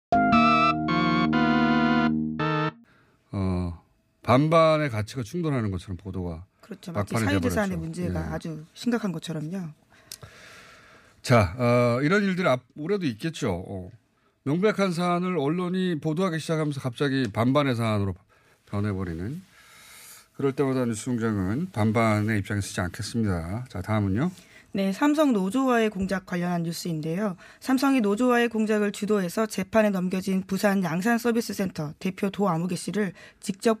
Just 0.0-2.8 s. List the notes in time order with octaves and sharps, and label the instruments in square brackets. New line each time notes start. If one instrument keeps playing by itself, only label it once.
[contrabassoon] G#1 [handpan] F5
[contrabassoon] D#2 [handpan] A#3 [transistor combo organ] E5 D6 E6
[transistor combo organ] F3 C#6
B3 F4
D#3 A4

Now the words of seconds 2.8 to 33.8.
어 반반의 가치가 충돌하는 것처럼 보도가 그렇죠. 마치 사유재산의 문제가 예. 아주 심각한 것처럼요. 자, 어, 이런 일들이 앞, 올해도 있겠죠. 어. 명백한 사안을 언론이 보도하기 시작하면서 갑자기 반반의 사안으로 변해버리는 그럴 때마다 뉴스공장은 반반의 입장에 서지 않겠습니다. 자, 다음은요. 네, 삼성 노조 와해 공작 관련한 뉴스인데요. 삼성이 노조 와해 공작을 주도해서 재판에 넘겨진 부산 양산 서비스 센터 대표 도아무개 씨를 직접